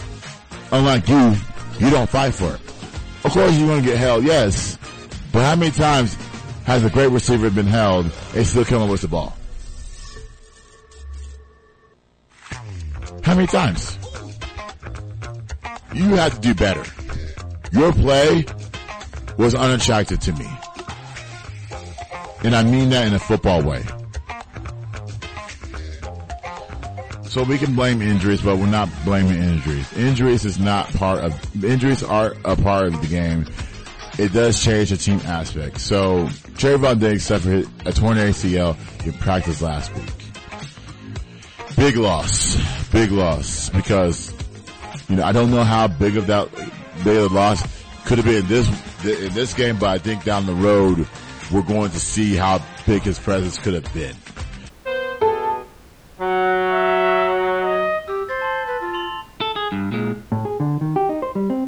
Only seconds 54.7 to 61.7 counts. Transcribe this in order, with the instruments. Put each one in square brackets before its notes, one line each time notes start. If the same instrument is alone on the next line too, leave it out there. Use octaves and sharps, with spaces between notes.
[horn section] B3 B4 C5
[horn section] G2 B2 G#4 [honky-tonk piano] A4
[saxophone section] F#3 [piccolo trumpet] F#5
[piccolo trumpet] E5
D#5
[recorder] G4 [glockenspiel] E6
[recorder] C5 [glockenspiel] A6
[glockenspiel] A5 C6
[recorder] B4
F4
[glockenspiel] C6 F7
[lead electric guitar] A4
G#4
G2
A#2 G#3
[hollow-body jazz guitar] A2
G#4
D3
D#3
G4
D#4
C5
G3
C4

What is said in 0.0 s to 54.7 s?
Unlike you, you don't fight for it. Of course you're gonna get held, yes. But how many times has a great receiver been held and still come up with the ball? How many times? You have to do better. Your play was unattractive to me. And I mean that in a football way. So we can blame injuries, but we're not blaming injuries. Injuries is not part of, injuries are a part of the game. It does change the team aspect. So Trevon Diggs suffered a torn ACL in practice last week. Big loss. Big loss because, you know, I don't know how big of that, big of loss could have been in this, in this game, but I think down the road, we're going to see how big his presence could have been.